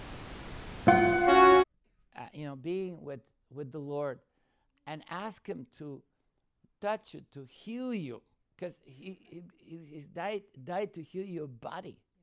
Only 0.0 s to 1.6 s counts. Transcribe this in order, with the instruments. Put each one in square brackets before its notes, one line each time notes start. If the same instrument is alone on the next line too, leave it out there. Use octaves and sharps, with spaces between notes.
[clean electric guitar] F4 [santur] F#5
[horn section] C#4 F#4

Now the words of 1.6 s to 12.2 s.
uh, you know, being with with the Lord, and ask Him to touch you, to heal you. Because he, he, he died, died to heal your body